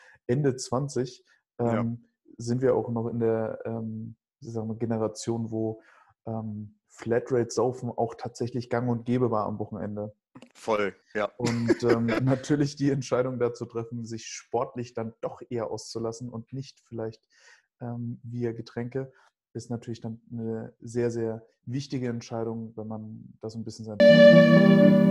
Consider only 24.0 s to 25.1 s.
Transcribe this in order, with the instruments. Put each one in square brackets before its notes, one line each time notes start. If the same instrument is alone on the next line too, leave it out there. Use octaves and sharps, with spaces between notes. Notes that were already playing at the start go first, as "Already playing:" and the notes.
Already playing: [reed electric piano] G3 A#3 D4 [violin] D5
[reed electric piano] E3
E3
G3
D4